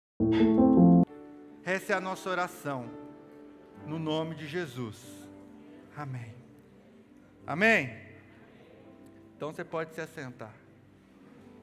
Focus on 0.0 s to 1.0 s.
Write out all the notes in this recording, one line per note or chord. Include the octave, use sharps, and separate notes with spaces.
A2
A3
C4
F3